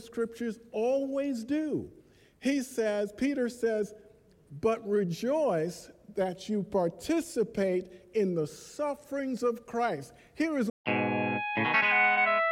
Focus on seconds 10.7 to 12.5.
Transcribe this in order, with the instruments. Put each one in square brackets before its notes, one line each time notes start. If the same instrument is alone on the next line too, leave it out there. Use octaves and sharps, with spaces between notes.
[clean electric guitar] G#2 B2 [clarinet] G#5
[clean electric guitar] A2 C#3
B2 D#3
A3 C#4
G#3 B3
[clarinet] F#5
F#5
E5